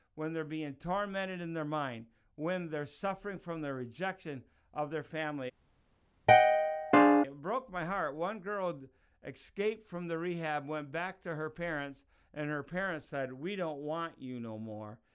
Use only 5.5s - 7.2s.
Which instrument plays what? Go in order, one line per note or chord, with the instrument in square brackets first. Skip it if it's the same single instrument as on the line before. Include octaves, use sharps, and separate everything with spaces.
[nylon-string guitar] D#5 F#5 G5
[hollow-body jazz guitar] D4 G#4 C5 [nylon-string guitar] F5